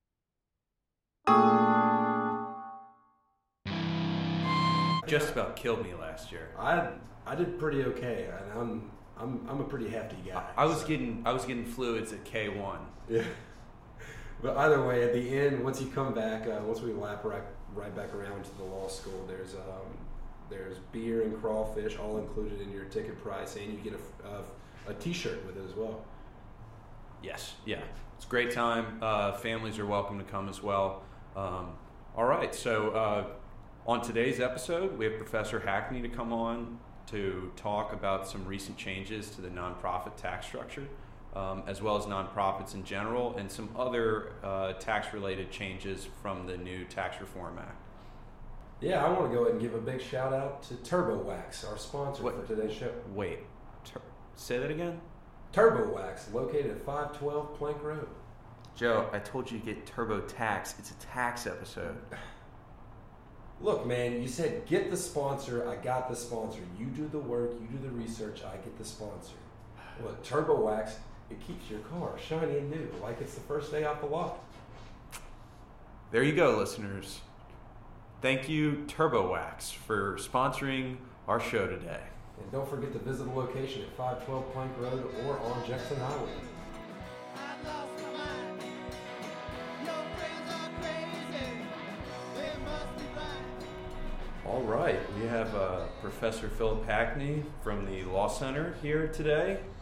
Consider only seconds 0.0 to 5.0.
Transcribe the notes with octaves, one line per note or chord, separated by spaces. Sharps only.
A#2 A3 D4 G#4 G5 C#6 D#6 E6
G2 E3
C6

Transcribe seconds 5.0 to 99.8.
I just I, about killed me last year. I I did pretty okay, and I'm I'm I'm a pretty hefty guy. I, I was so. getting I was getting fluids at K1. Yeah. But either way, at the end, once you come back, uh, once we lap right, right back around to the law school, there's um, there's beer and crawfish all included in your ticket price, and you get a, a, a T-shirt with it as well. Yes, yeah, it's a great time. Uh, families are welcome to come as well. Um, all right, so uh, on today's episode, we have Professor Hackney to come on to talk about some recent changes to the nonprofit tax structure, um, as well as nonprofits in general, and some other uh, tax related changes from the new Tax Reform Act. Yeah, I want to go ahead and give a big shout out to Turbo Wax, our sponsor what? for today's show. Wait, tur- say that again? Turbo Wax, located at 512 Plank Road. Joe, I told you to get Turbo Tax. It's a tax episode. Look, man, you said get the sponsor. I got the sponsor. You do the work, you do the research, I get the sponsor. Well, Turbo Wax, it keeps your car shiny and new, like it's the first day off the lot. There you go, listeners. Thank you, Turbo Wax, for sponsoring our show today. And don't forget to visit the location at 512 Plank Road or on Jackson Highway. All right, we have uh, Professor Philip Hackney from the Law Center here today